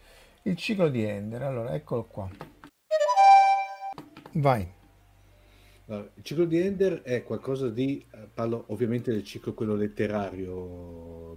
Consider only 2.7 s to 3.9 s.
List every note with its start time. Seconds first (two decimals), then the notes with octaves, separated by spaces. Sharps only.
2.91 D#5
2.99 D5
3.07 B5
3.15 G5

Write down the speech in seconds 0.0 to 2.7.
Il ciclo di Ender, allora eccolo qua.